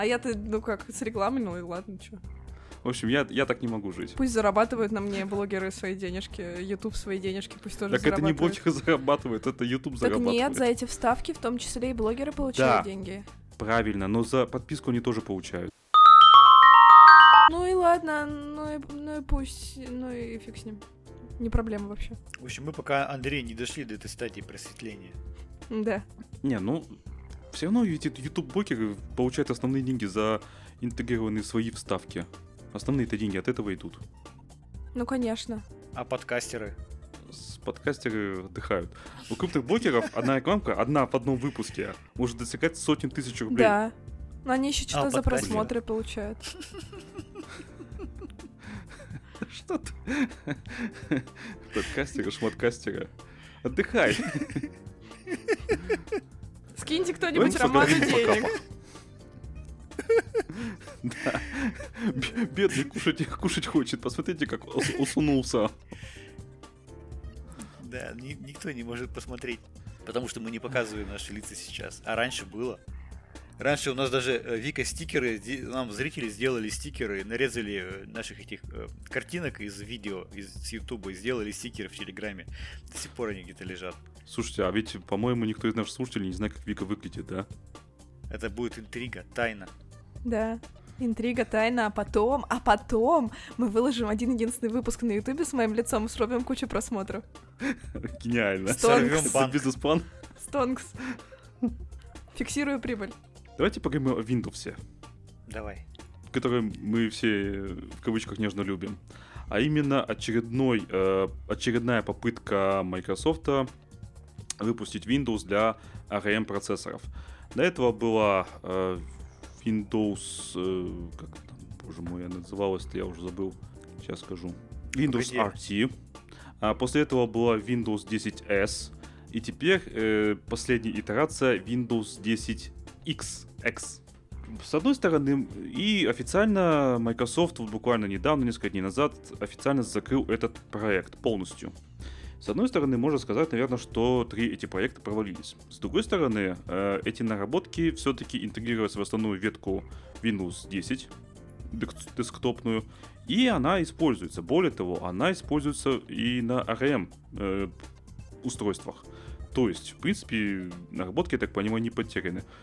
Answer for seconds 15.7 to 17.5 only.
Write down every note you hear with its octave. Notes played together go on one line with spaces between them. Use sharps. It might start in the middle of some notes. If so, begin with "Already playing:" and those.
D#6
E6
G7
C#6
C6
A#6
A#5
D#6
G6
F#7
A5